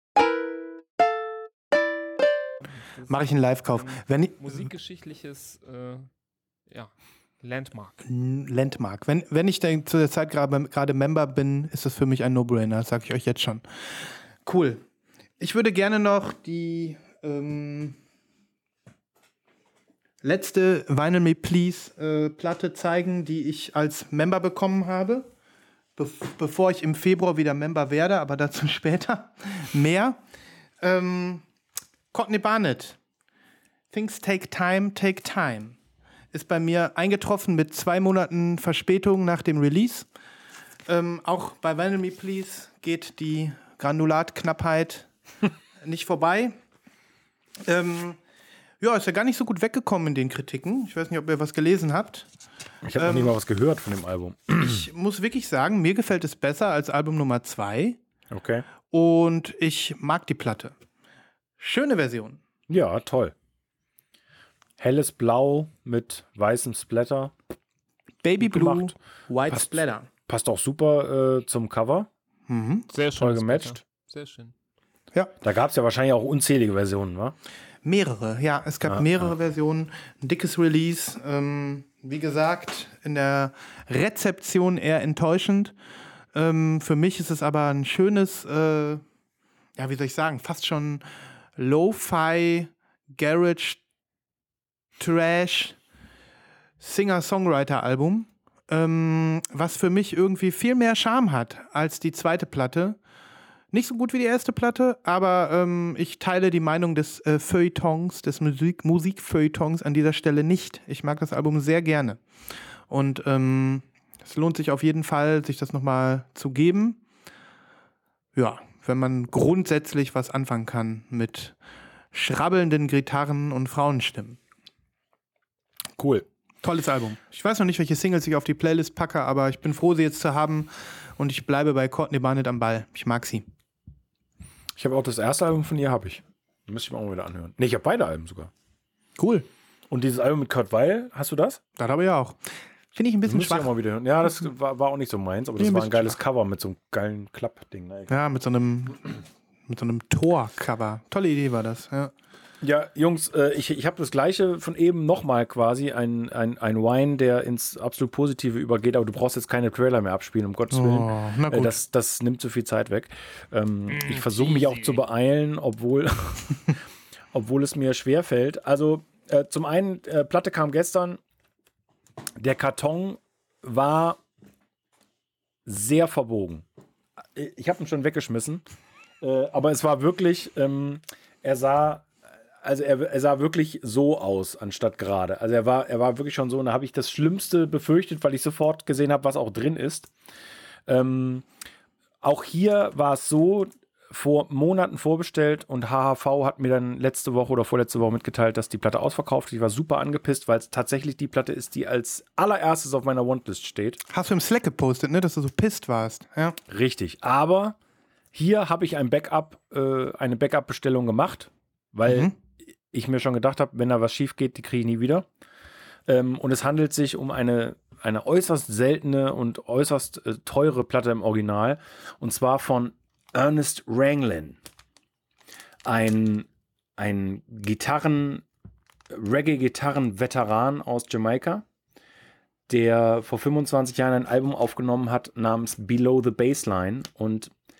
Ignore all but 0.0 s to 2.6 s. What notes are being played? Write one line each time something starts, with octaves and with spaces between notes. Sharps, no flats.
E4 A#4 B4 G#5
A4 F5
E4 D5
C5 D5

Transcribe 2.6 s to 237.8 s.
mach ich einen Live-Kauf. ein Wenn ich, Musikgeschichtliches, äh, ja, Landmark. Landmark. Wenn, wenn ich denn zu der Zeit gerade Member bin, ist das für mich ein No-Brainer, sage ich euch jetzt schon. Cool. Ich würde gerne noch die ähm, letzte Vinyl Me Please äh, Platte zeigen, die ich als Member bekommen habe, be bevor ich im Februar wieder Member werde, aber dazu später mehr. Ähm, Courtney Barnett. Things take time, take time ist bei mir eingetroffen mit zwei Monaten Verspätung nach dem Release. Ähm, auch bei Vinyl Me Please geht die Granulatknappheit nicht vorbei. Ähm, ja, ist ja gar nicht so gut weggekommen in den Kritiken. Ich weiß nicht, ob ihr was gelesen habt. Ich habe noch nie mal was gehört von dem Album. Ich muss wirklich sagen, mir gefällt es besser als Album Nummer zwei Okay. und ich mag die Platte. Schöne Version. Ja, toll. Helles Blau mit weißem Splatter. Baby Blue, gemacht. White Passt. Splatter. Passt auch super äh, zum Cover. Sehr schön. Toll gematcht. Sehr schön. Ja, Da gab es ja wahrscheinlich auch unzählige Versionen, wa? Mehrere, ja. Es gab Ja, mehrere Versionen. Ein dickes Release. Ähm, wie gesagt, in der Rezeption eher enttäuschend. Ähm, für mich ist es aber ein schönes, äh, ja, wie soll ich sagen, fast schon Lo-Fi, Garage, Trash, Singer-Songwriter-Album. Ähm, was für mich irgendwie viel mehr Charme hat als die zweite Platte. Nicht so gut wie die erste Platte, aber ähm, ich teile die Meinung des äh, Feuilletons, des Musik Musikfeuilletons an dieser Stelle nicht. Ich mag das Album sehr gerne. Und ähm, es lohnt sich auf jeden Fall, sich das nochmal zu geben. Ja, wenn man grundsätzlich was anfangen kann mit schrabbelnden Gitarren und Frauenstimmen. Cool. Tolles Album. Ich weiß noch nicht, welche Singles ich auf die Playlist packe, aber ich bin froh, sie jetzt zu haben und ich bleibe bei Courtney Barnett am Ball. Ich mag sie. Ich habe auch das erste Album von ihr, habe ich. Müsste ich mir auch mal wieder anhören. Nee, ich habe beide Alben sogar. Cool. Und dieses Album mit Kurt Weil, hast du das? Das habe ich auch. Finde ich ein bisschen ich auch schwach. mal wieder hören. Ja, das war, war auch nicht so meins, aber das ein war ein geiles Cover mit so einem geilen Klappding. Ne? Ja, mit so einem mit so einem Tor-Cover. Tolle Idee war das. Ja. Ja, Jungs, äh, ich, ich habe das gleiche von eben nochmal quasi, ein, ein, ein Wine, der ins absolut Positive übergeht, aber du brauchst jetzt keine Trailer mehr abspielen, um Gottes Willen. Oh, na Äh, gut. Das, das nimmt zu viel Zeit weg. Ähm, ich versuche mich auch zu beeilen, obwohl, obwohl es mir schwer fällt. Also äh, zum einen, äh, Platte kam gestern, der Karton war sehr verbogen. Ich habe ihn schon weggeschmissen, äh, aber es war wirklich, ähm, er sah, also er, er sah wirklich so aus, anstatt gerade. Also er war, er war wirklich schon so, und da habe ich das Schlimmste befürchtet, weil ich sofort gesehen habe, was auch drin ist. Ähm, auch hier war es so, vor Monaten vorbestellt und HHV hat mir dann letzte Woche oder vorletzte Woche mitgeteilt, dass die Platte ausverkauft ist. Ich war super angepisst, weil es tatsächlich die Platte ist, die als allererstes auf meiner Wantlist steht. Hast du im Slack gepostet, ne, dass du so pisst warst. Ja. Richtig. Aber hier habe ich ein Backup, äh, eine Backup-Bestellung gemacht, weil Mhm. Ich mir schon gedacht habe, wenn da was schief geht, die kriege ich nie wieder. Ähm, und es handelt sich um eine, eine äußerst seltene und äußerst äh, teure Platte im Original. Und zwar von Ernest Ranglin. Ein, ein Gitarren, Reggae-Gitarren-Veteran aus Jamaika der vor 25 Jahren ein Album aufgenommen hat namens Below the Baseline und